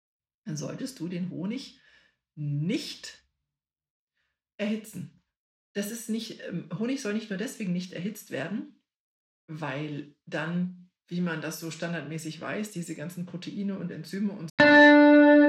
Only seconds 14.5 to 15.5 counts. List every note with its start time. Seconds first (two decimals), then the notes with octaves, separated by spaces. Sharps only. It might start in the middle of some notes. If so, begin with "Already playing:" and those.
14.60 D4